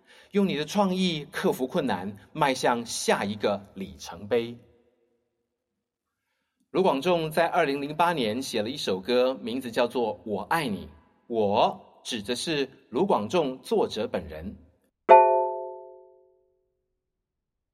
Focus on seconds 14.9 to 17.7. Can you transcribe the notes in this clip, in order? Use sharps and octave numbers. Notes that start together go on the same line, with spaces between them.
F#4 G#4 C5 E5 A5